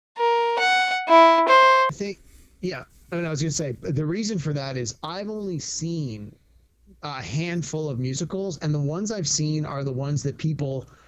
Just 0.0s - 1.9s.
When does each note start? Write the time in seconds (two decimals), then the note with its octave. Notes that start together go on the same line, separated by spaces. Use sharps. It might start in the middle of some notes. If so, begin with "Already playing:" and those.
0.17 A#4
0.59 F#5
1.08 E4
1.48 C5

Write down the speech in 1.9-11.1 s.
think, yeah, and I was going to say the reason for that is I've only seen a handful of musicals, and the ones I've seen are the ones that people